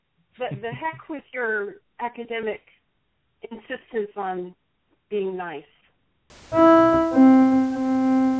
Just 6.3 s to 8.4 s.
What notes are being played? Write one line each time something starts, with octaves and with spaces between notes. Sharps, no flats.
E4
C4
C4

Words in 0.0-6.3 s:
The the heck with your academic insistence on being nice.